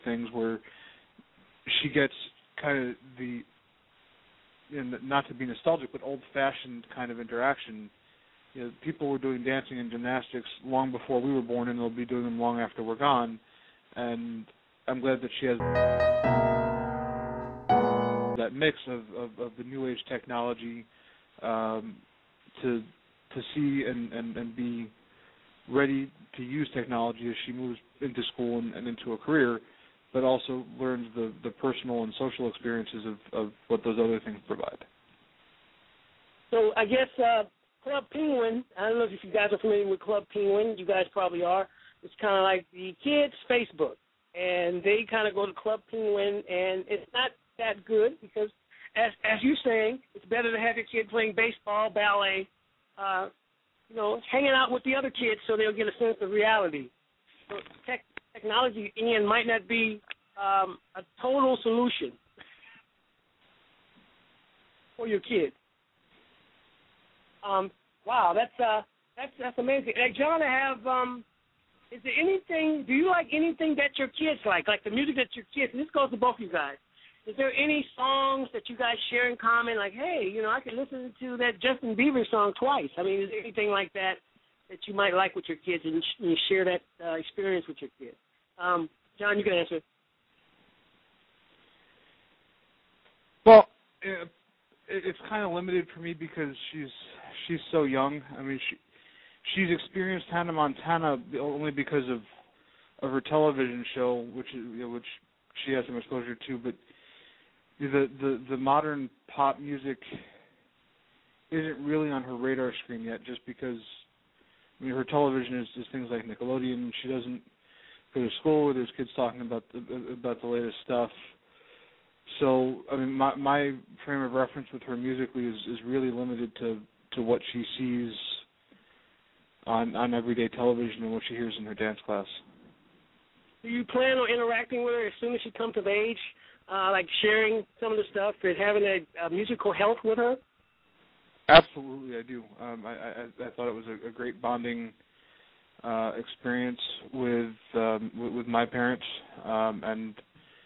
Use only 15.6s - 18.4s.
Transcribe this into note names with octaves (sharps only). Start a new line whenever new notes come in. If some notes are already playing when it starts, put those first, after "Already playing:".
Already playing: E2 B2 G#3 B3
D#5
D#5
C#2 B2 A#3 E5
A#2 G#3 B3 F#5